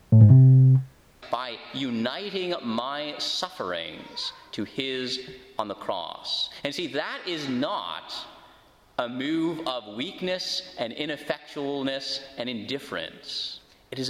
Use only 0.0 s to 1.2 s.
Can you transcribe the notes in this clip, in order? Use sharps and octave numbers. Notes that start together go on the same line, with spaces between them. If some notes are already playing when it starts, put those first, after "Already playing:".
A2
G#2
C3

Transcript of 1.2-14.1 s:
by uniting my sufferings to His on the cross. And see, that is not a move of weakness and ineffectualness and indifference. It is